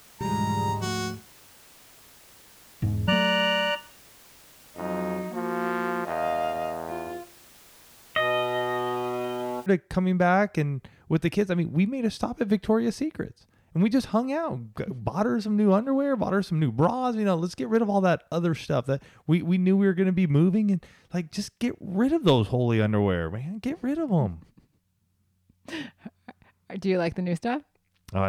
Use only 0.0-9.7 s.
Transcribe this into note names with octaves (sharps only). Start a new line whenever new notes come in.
D2 G#2 B2 E3 F3 G3 G#3 A#5
F3 F#3 A3 F#4
E1 G#2
F#3 A3 D5 A#5 F#6
F2 F#3 D#4
F3 A#3 F#4
E2 D#5 F5
F4
B2 D#5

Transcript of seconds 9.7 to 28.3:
to coming back and with the kids, I mean, we made a stop at Victoria's Secrets and we just hung out, bought her some new underwear, bought her some new bras. You know, let's get rid of all that other stuff that we, we knew we were going to be moving and like just get rid of those holy underwear, man. Get rid of them. do you like the new stuff Oh, I